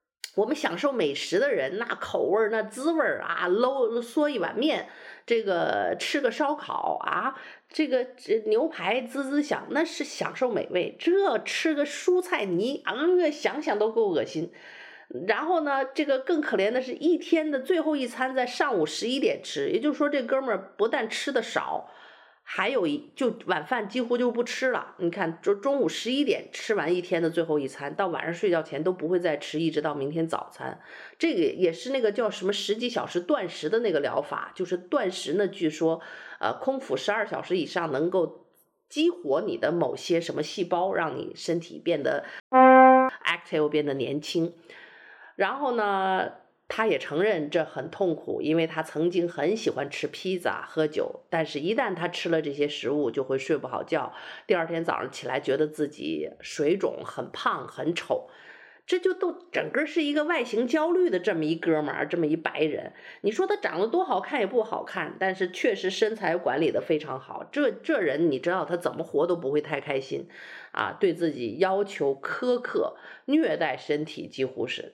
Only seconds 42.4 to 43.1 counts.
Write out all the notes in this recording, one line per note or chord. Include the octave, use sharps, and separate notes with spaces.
C4